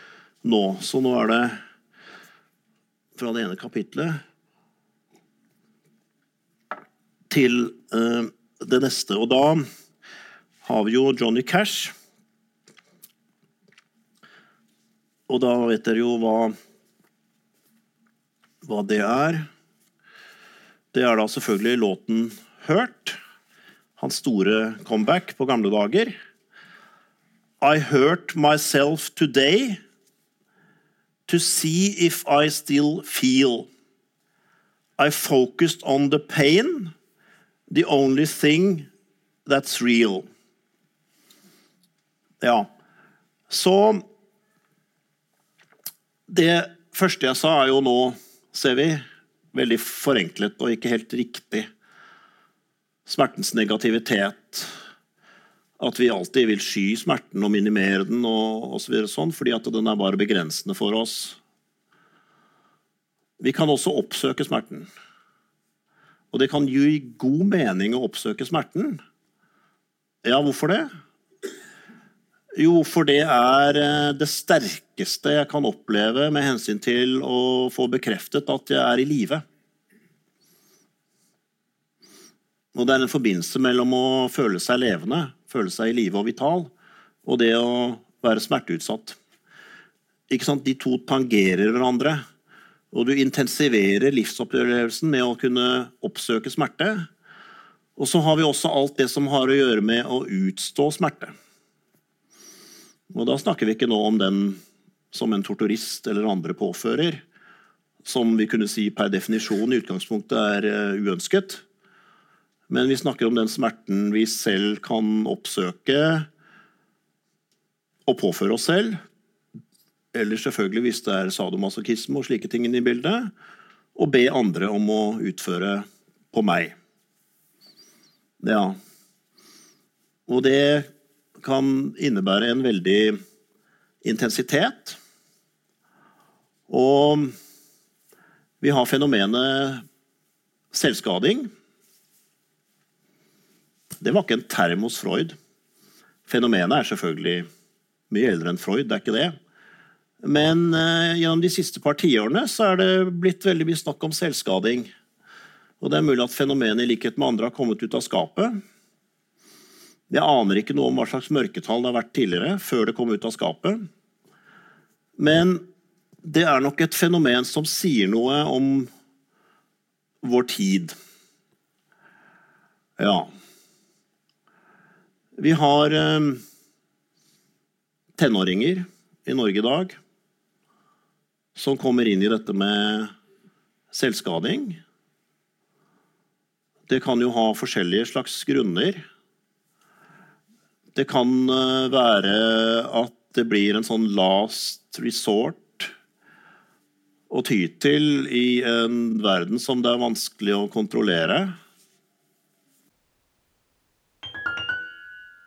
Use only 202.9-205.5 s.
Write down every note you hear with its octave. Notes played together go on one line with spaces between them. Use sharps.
G7
G#6
F6
F7
F#6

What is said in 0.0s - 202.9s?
nå. Så nå er det fra det ene kapitlet til uh, det neste. Og da har vi jo Johnny Cash. Og da vet dere jo hva, hva det er. Det er da selvfølgelig låten 'Hurt'. Hans store comeback på gamle dager. I hurt myself today to see if I still feel. I focused on the pain, the only thing that's real. Ja, så Det første jeg sa, er jo nå, ser vi, veldig forenklet og ikke helt riktig. Smertens negativitet. At vi alltid vil sky smerten og minimere den, og og Så sånn, fordi at den er bare begrensende for oss. Vi kan også oppsøke smerten. Og det kan gi god mening å oppsøke smerten. Ja, hvorfor det? Jo, for det er eh, det sterkeste jeg kan oppleve med hensyn til å få bekreftet at jeg er i live. Og det er en forbindelse mellom å føle seg levende, føle seg i live og vital, og det å være smerteutsatt. Ikke sant? De to tangerer hverandre. Og du intensiverer livsopplevelsen med å kunne oppsøke smerte. Og så har vi også alt det som har å gjøre med å utstå smerte. Og da snakker vi ikke nå om den som en torturist eller andre påfører, som vi kunne si per definisjon i utgangspunktet er eh, uønsket. Men vi snakker om den smerten vi selv kan oppsøke og påføre oss selv. Eller selvfølgelig hvis det er sadomasochisme og slike ting i bildet. Og be andre om å utføre på meg. Ja. Og det kan innebære en veldig intensitet. Og vi har fenomenet selvskading. Det var ikke en term hos Freud. Fenomenet er selvfølgelig mye eldre enn Freud, det er ikke det. Men eh, gjennom de siste par tiårene så er det blitt veldig mye snakk om selvskading. Og det er mulig at fenomenet i likhet med andre har kommet ut av skapet. Jeg aner ikke noe om hva slags mørketall det har vært tidligere, før det kom ut av skapet. Men det er nok et fenomen som sier noe om vår tid. Ja. Vi har eh, tenåringer i Norge i dag som kommer inn i dette med selvskading. Det kan jo ha forskjellige slags grunner Det kan eh, være at det blir en sånn last resort å ty til i en verden som det er vanskelig å kontrollere.